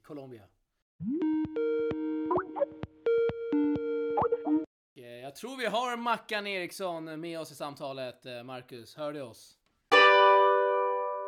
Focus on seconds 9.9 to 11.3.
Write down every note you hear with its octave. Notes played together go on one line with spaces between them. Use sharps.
G4 B4 D5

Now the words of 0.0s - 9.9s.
Colombia. Eh, jag tror vi har Mackan Eriksson med oss i samtalet. Eh, Marcus, hör du oss?